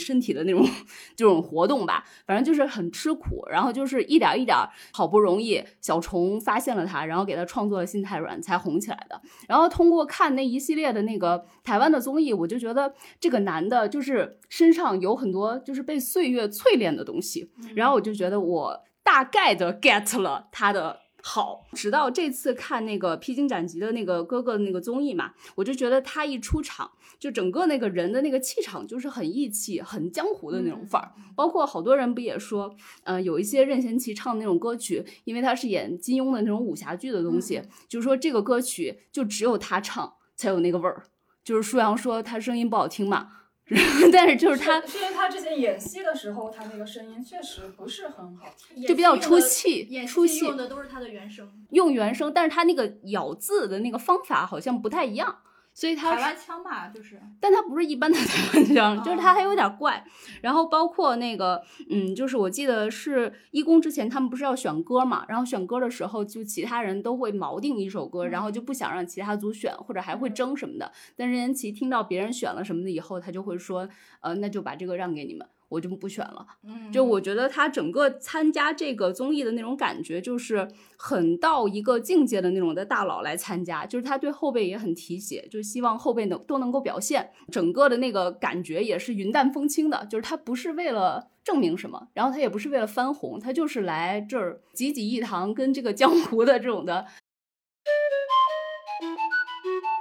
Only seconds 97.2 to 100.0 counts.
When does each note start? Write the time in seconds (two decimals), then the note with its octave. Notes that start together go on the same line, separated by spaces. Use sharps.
97.86 D5
98.10 C#5
98.28 C6
98.48 D#5
98.87 G#5
99.00 E4
99.17 A5
99.30 F#6
99.46 B5
99.63 F#4
99.83 A5